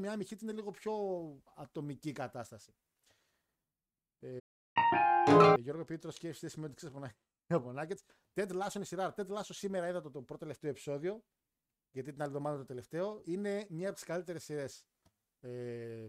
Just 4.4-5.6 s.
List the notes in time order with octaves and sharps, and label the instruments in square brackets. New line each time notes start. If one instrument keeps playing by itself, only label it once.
[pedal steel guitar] A#5
F4 G5 G#5
[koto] D3 E3 G#3
[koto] D#5 F5 [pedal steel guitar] G5 D6 E6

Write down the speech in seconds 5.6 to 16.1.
Γιώργο Πίτρος, σκέφτεσαι σημαίνει ότι ξέρει από Nuggets. Ted Lasso είναι σειρά. Ted Lasso σήμερα είδα το, το πρώτο τελευταίο επεισόδιο. Γιατί την άλλη εβδομάδα το τελευταίο. Είναι μια από τις καλύτερες σειρές. Ε,